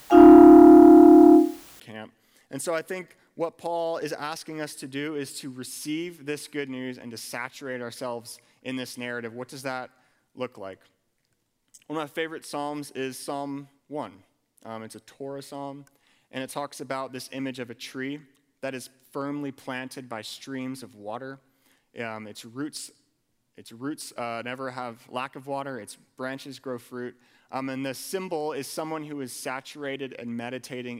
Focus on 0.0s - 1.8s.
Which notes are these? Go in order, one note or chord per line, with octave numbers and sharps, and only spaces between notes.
C#4 D#4 F4 F5 G#5